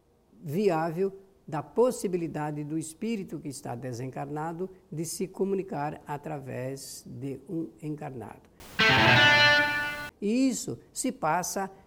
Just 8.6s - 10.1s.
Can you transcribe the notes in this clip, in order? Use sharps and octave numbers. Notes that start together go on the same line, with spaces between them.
A3
C3
A2
B2
D4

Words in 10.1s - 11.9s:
E isso se passa